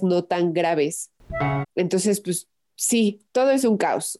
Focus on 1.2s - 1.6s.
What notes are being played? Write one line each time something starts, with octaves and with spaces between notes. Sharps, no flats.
B2 E5
C#3 F#5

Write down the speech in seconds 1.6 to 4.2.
Entonces, pues sí, todo es un caos.